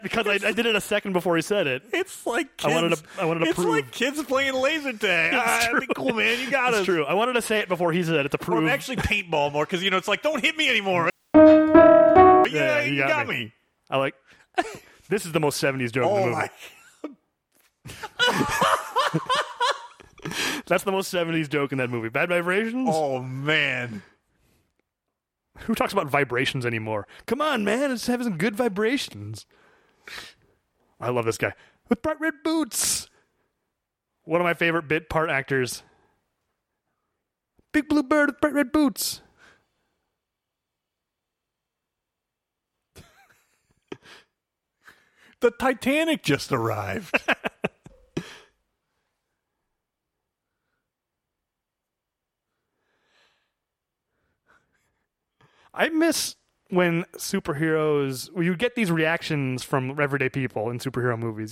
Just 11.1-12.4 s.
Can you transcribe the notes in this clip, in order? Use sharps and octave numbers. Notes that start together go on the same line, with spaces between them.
D#4
E4
F#4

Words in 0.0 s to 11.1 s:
Because I, I did it a second before he said it. It's like I kids, wanted to- I wanted to It's prove- like kids playing laser tag. Ah, be cool, man. You got It's us. true. I wanted to say it before he said it to prove. actually paintball more because you know it's like don't hit me anymore.